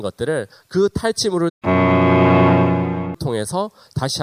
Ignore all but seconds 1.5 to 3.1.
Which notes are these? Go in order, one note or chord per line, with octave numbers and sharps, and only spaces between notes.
F#2 B2 F3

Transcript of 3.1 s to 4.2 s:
통해서 다시